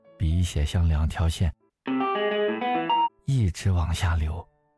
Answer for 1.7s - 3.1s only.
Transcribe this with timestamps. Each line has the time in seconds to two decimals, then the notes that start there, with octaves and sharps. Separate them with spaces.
1.87 C3
2.00 G4
2.15 G#3
2.31 G#3
2.48 A2
2.61 B3
2.75 E3
2.89 A#5